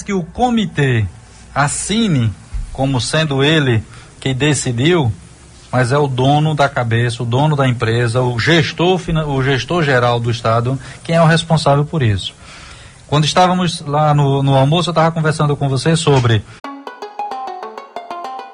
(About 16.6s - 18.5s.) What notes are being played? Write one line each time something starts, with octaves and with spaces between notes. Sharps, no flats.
C#4
B4
G#4
G#5
C4
F#4
A3
C#5
F5
F4
C4
B4